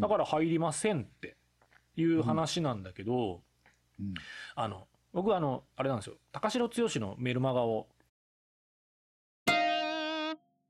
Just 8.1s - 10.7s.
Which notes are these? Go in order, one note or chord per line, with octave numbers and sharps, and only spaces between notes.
D#4 F5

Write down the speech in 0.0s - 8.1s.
だから入りませんっていう話なんだけど、うん。あの、僕はあの、あれなんですよ、高城剛のメルマガを、